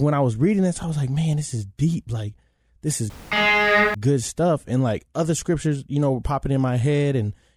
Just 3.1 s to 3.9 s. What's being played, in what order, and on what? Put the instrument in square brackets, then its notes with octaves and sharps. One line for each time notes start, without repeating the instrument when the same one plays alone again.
[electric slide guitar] G#3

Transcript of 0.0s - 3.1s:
when I was reading this, I was like, man, this is deep. Like, this is